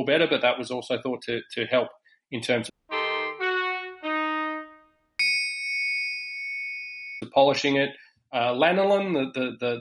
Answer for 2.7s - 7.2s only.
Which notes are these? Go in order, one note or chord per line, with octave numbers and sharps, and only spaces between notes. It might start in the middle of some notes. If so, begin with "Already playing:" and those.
D#3 D#4 G4 A4 C6
F#4
D#4
C#7 D#7